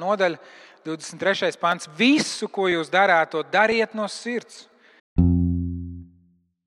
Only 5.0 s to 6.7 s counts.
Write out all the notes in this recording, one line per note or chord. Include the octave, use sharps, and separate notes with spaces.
F2